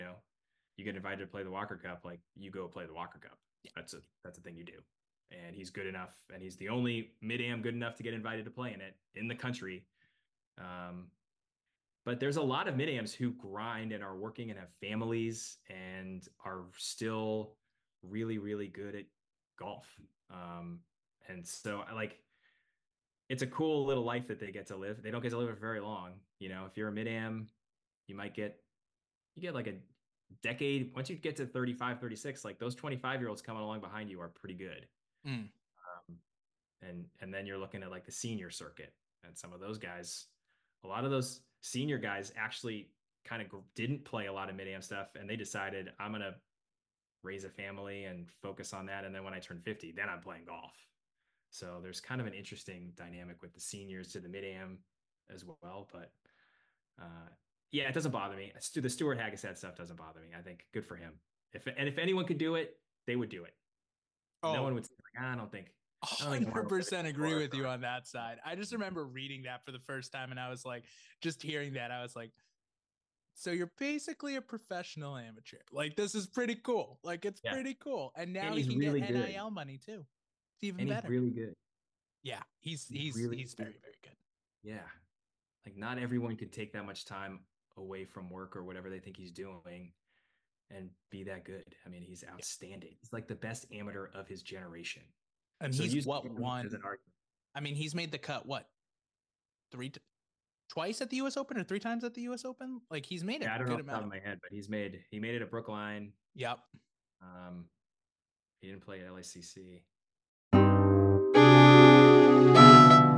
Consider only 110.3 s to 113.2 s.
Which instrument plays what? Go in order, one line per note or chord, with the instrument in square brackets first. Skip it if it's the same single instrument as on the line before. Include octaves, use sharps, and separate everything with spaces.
[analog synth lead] G2 [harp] C4 D#4 G4
[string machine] C3 F#4 [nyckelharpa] D4 [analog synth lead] G#4
[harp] B2 D3 F3 [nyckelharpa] E5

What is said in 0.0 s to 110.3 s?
know you get invited to play the Walker Cup. Like you go play the Walker Cup. That's a that's a thing you do. And he's good enough, and he's the only mid am good enough to get invited to play in it in the country. Um, but there's a lot of mid ams who grind and are working and have families and are still really really good at golf. Um, and so like it's a cool little life that they get to live. They don't get to live it very long. You know, if you're a mid am, you might get you get like a decade once you get to 35 36 like those 25 year olds coming along behind you are pretty good Mm. um, and and then you're looking at like the senior circuit and some of those guys a lot of those senior guys actually kind of didn't play a lot of mid am stuff and they decided i'm going to raise a family and focus on that and then when i turn 50 then i'm playing golf so there's kind of an interesting dynamic with the seniors to the mid am as well but uh, yeah, it doesn't bother me. The Stuart Hagestad stuff doesn't bother me. I think good for him. If and if anyone could do it, they would do it. Oh, No one would say like, "Ah, I don't think. I hundred percent agree would with you on that side. I just remember reading that for the first time, and I was like, just hearing that, I was like, so you're basically a professional amateur. Like this is pretty cool. Like it's Yeah. pretty cool. And now And he can really get good. NIL money too. It's even And he's better. really good. yeah, he's he's he's really he's very very good. Yeah. Like not everyone could take that much time away from work or whatever they think he's doing and be that good. I mean, he's outstanding. He's like the best amateur of his generation. And So he's what one? as an argument. I mean, he's made the cut. What three, t- twice at the U.S. Open or three times at the U.S. Open? Like he's made it. Yeah, I don't know off the top amount. of my head, but he's made he made it at Brookline. Yep. Um, he didn't play at LACC,